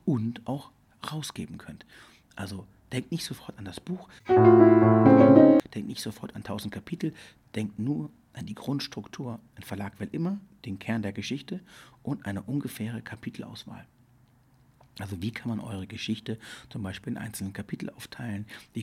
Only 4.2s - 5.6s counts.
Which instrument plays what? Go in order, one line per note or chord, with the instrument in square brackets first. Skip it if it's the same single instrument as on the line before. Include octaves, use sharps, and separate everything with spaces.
[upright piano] F#4
[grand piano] A2
[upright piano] F4
[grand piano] E4
A2
[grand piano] C#3 [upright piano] C4
[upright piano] C#4
[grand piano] C#3
[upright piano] D#4